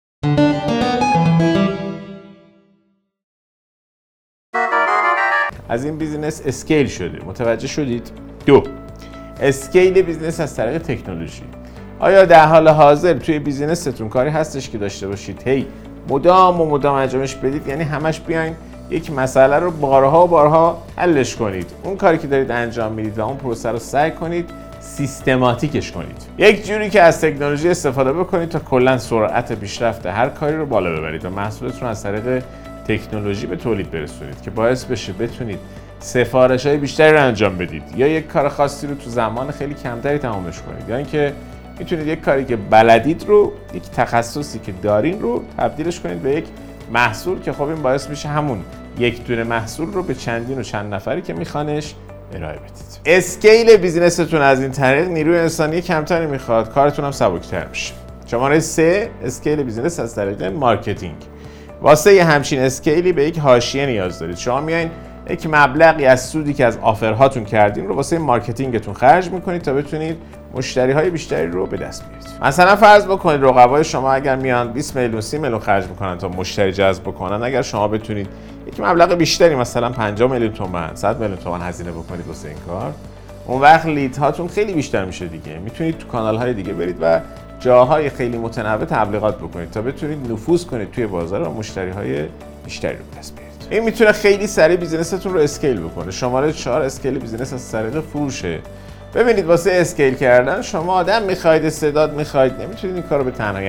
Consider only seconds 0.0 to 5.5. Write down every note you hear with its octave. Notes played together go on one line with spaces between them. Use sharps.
D3
D4
G4
A#3
B3
G#5
E3
E3
E4
G3
A#3 F#4 E5
E4 A#4 D5
F#4 G#4 C6
F4 D5
E5 G5 A#5
D5 G#5 A#5